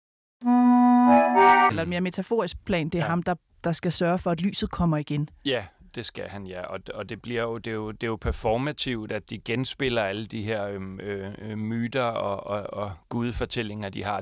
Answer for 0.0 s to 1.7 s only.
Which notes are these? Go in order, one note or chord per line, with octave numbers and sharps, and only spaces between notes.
B3
E4 D5 G#5
G4 F#5 A#5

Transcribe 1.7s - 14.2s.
eller et mere metaforisk plan. Det er ja. ham, der, der skal sørge for, at lyset kommer igen. Ja, det skal han, ja. Og, og det, bliver jo, det, er jo, det er jo performativt, at de genspiller alle de her øhm, øh, øh, myter og, og, og gudfortællinger, de har.